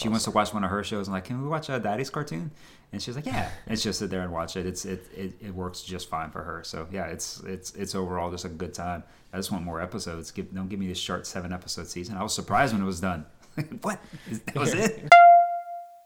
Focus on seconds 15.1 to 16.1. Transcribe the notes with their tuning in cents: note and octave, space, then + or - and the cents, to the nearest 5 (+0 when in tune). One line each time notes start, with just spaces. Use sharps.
F5 -10